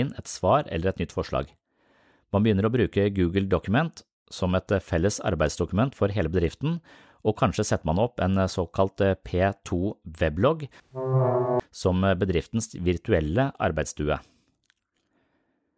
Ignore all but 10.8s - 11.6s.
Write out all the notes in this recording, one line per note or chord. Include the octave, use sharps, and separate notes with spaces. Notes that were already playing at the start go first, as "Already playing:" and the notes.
C3
C3
B2
B2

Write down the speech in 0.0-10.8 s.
inn et svar eller et nytt forslag. Man begynner å bruke Google Document som et felles arbeidsdokument for hele bedriften, og kanskje setter man opp en såkalt P2 weblogg